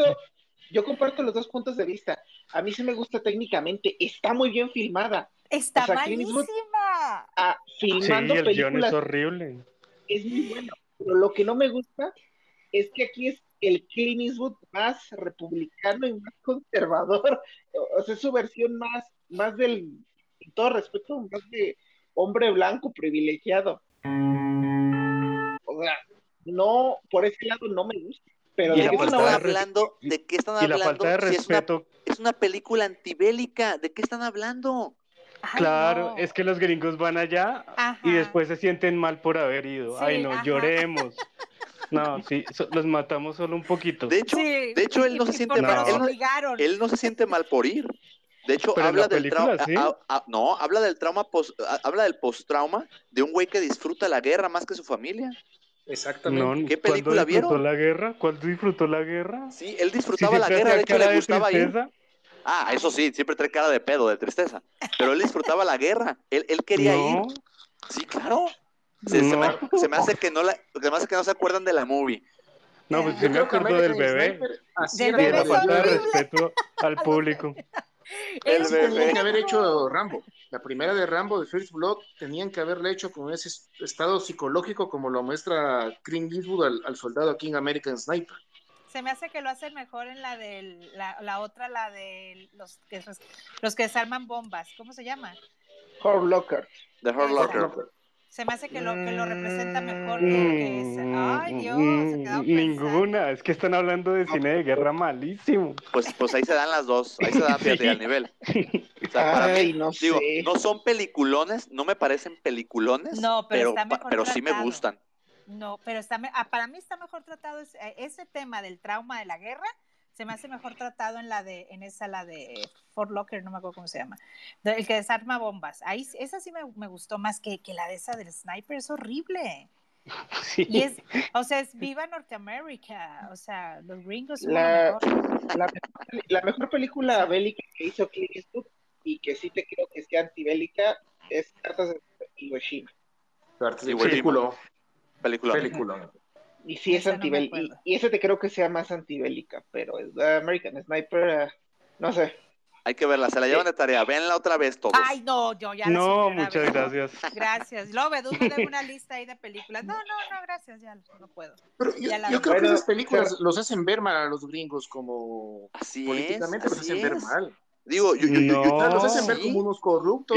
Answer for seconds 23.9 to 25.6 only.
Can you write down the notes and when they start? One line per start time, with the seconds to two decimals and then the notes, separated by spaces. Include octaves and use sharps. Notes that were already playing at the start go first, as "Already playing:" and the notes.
24.05 C#3
24.35 C#3
24.63 C#3
24.93 A4
25.22 A4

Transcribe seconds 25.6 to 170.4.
O sea, no, por ese lado no me gusta. Pero de la que es ¿De qué están hablando? ¿De qué están Y la hablando? falta de Si es, una, respeto, es una película antibélica. ¿De qué están hablando? Ay, claro, no. es que los gringos van allá Ajá. y después se sienten mal por haber ido. Sí, Ay, no, ajá. lloremos. No, sí, so- los matamos solo un poquito. De hecho, Sí, de hecho él no se siente mal. Él no, obligaron. él no se siente mal por ir. De hecho, Pero habla la del trauma. sí. No, habla del trauma post, a- habla del post-trauma de un güey que disfruta la guerra más que su familia. Exactamente. No, ¿Qué ¿cuándo película disfrutó vieron? la guerra? ¿Cuándo disfrutó la guerra? Sí, él Si disfrutaba la guerra, de hecho le de gustaba ir. tristeza. Ah, eso sí, siempre trae cara de pedo, de tristeza. Pero él disfrutaba la guerra. Él, él quería No, ir. Sí, claro. Se, se No. me, se me hace que no la, se me hace que no se acuerdan de la movie. no, pues Yo sí me acuerdo del bebé. Así Del de bebé falta de respeto al público. El tenían que haber hecho Rambo. La primera de Rambo, de First Blood, tenían que haberla hecho con ese es- estado psicológico como lo muestra Clint Eastwood al, al soldado aquí en American Sniper. Se me hace que lo hacen mejor en la de la, la otra, la de los que los que desarman bombas. ¿Cómo se llama? Hurt Locker. The Hurt Locker. Se me hace que lo, que lo representa mejor que, que esa. Ay, Dios, se quedó Mm, Ninguna, es que están hablando de cine de guerra malísimo. Pues, pues ahí se dan las dos. Ahí se dan, fíjate, al nivel. O sea, para Ay, mí, no digo, sé. no son peliculones, no me parecen peliculones. No, pero está pa- mejor pero sí me gustan. No, pero está, me- ah, para mí está mejor tratado ese, ese tema del trauma de la guerra. Se me hace mejor tratado en la de, en esa, la de Fort Locker, no me acuerdo cómo se llama. de- el que desarma bombas. Ahí, esa sí me, me gustó más que, que la de esa del sniper, es horrible. Sí. Y es, o sea, es viva Norteamérica. O sea, los gringos son La- mejor. La, mejor- la mejor película bélica que hizo Clint Eastwood y que sí te creo que sea antibélica es Cartas de Hiroshima. Sí, güey, película. Película. película. Y sí es no antibélica. y, y ese te creo que sea más antibélica, pero es American Sniper, eh, no sé. Hay que verla, se la llevan de tarea. Véanla otra vez todos. Ay, no, yo ya No, muchas gracias. Gracias. Luego Bedú me debe una lista ahí de películas. No, no, no, gracias, ya no puedo. Pero yo, creo que esas películas pero- los hacen ver mal a los gringos como así políticamente es. los Así hacen ver mal. Digo, yo, yo- yo- yo- O sea, los hacen ver como unos corruptos.